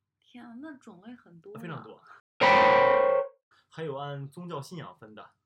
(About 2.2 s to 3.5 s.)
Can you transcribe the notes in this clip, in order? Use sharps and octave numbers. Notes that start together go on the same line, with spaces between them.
A#4 C5 C#5 G5 B5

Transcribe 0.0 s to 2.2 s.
天啊，那种类很多，非常多。。